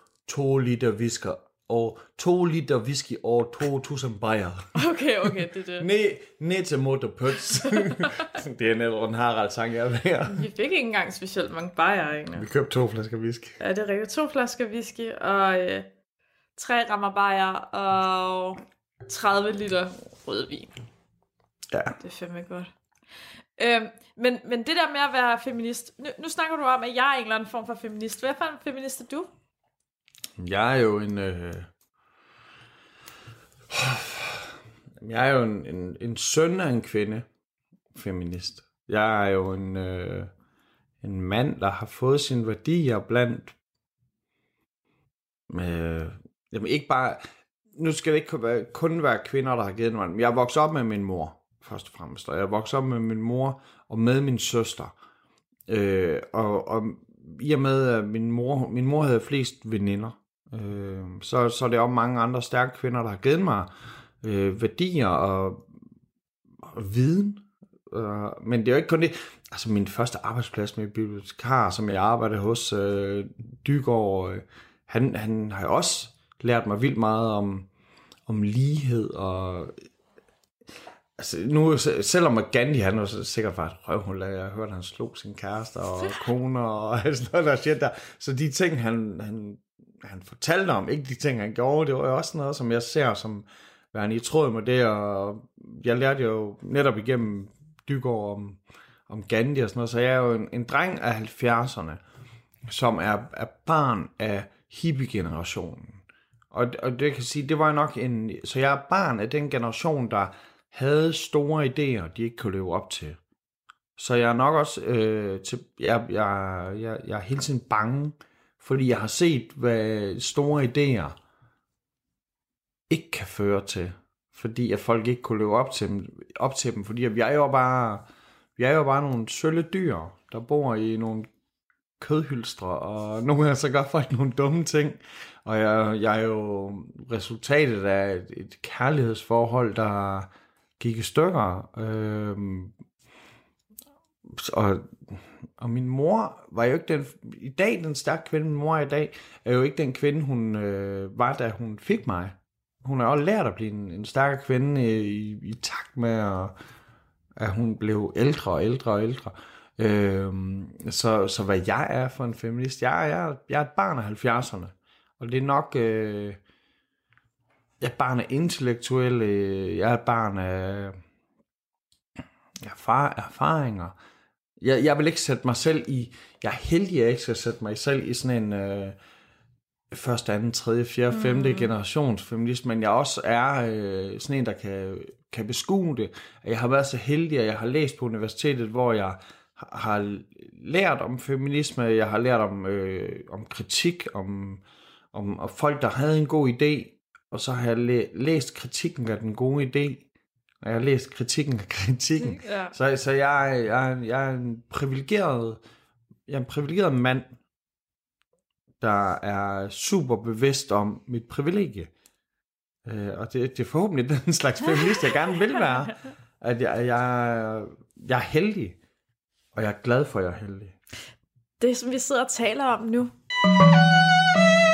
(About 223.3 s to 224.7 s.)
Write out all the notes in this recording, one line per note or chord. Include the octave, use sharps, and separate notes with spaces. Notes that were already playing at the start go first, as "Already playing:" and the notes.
Already playing: B5
F#3
E3
F#5
F#3 E5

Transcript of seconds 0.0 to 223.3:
2 liter whisky og 2 liter whisky og 2000 bajer. Okay, okay, det er det. ned, ned til motorpøts. det er netop en Harald sang, jeg er. Vi fik ikke engang specielt mange bajer, egentlig. Vi købte to flasker whisky. Ja, det er rigtigt. To flasker whisky og øh, tre rammer bajer og 30 liter rødvin. Ja. Det er fandme godt. Øhm, men, men det der med at være feminist, nu, nu snakker du om, at jeg er en eller anden form for feminist. Hvad for en feminist er du? Jeg er jo en... Øh... Jeg er jo en, en, en søn af en kvinde, feminist. Jeg er jo en, øh, en mand, der har fået sine værdier blandt... Med, jamen ikke bare... Nu skal det ikke kun være kvinder, der har givet mig. Jeg er vokset op med min mor først og fremmest. Og jeg voksede op med min mor og med min søster. Øh, og, og i og med, at min mor, min mor havde flest veninder, øh, så, så er det også mange andre stærke kvinder, der har givet mig øh, værdier og, og viden. Øh, men det er jo ikke kun det. Altså min første arbejdsplads med bibliotekar, som jeg arbejdede hos, øh, Dygård, øh, han, han har jo også lært mig vildt meget om, om lighed og Altså, nu, selvom Gandhi, han var sikkert bare et røvhul, jeg har hørt, han slog sin kæreste og kone og sådan noget der shit der. Så de ting, han, han, han fortalte om, ikke de ting, han gjorde, det var jo også noget, som jeg ser som værende i tråd med det, og jeg lærte jo netop igennem Dygård om, om Gandhi og sådan noget, så jeg er jo en, en dreng af 70'erne, som er, er barn af hippie-generationen. Og, og det kan sige, det var nok en, så jeg er barn af den generation, der havde store idéer, de ikke kunne leve op til. Så jeg er nok også, øh, til, jeg, jeg, jeg, jeg er hele tiden bange, fordi jeg har set, hvad store idéer ikke kan føre til. Fordi at folk ikke kunne leve op til dem, op til dem fordi vi er jo bare, vi er jo bare nogle sølle dyr, der bor i nogle kødhylstre, og nogle gange så gør folk nogle dumme ting. Og jeg, jeg er jo resultatet af et, et kærlighedsforhold, der gik i stykker. Øh, og, og min mor var jo ikke den, i dag den stærke kvinde, min mor er i dag, er jo ikke den kvinde, hun øh, var, da hun fik mig. Hun har også lært at blive en, en stærk kvinde i, i, i takt med, at, at hun blev ældre og ældre og ældre. Øhm, så, så hvad jeg er for en feminist, jeg jeg, jeg er et barn af 70'erne. Og det er nok, øh, jeg er barn af intellektuelle, jeg er barn af erfaringer. Jeg, jeg vil ikke sætte mig selv i, jeg er heldig, at jeg ikke skal sætte mig selv i sådan en øh, første, anden, tredje, fjerde, femte mm. generations feminist, men jeg også er øh, sådan en, der kan, kan beskue det. Jeg har været så heldig, at jeg har læst på universitetet, hvor jeg har lært om feminisme, jeg har lært om, øh, om kritik, om, om, om folk, der havde en god idé, og så har jeg læ- læst kritikken af den gode idé, og jeg har læst kritikken af kritikken. Ja. Så, så jeg, jeg, jeg er en privilegeret, jeg er en privilegeret mand, der er super bevidst om mit privilegie. Øh, og det, det er forhåbentlig den slags feminist, jeg gerne vil være. At jeg, jeg, jeg er heldig, og jeg er glad for, at jeg er heldig. Det, som vi sidder og taler om nu,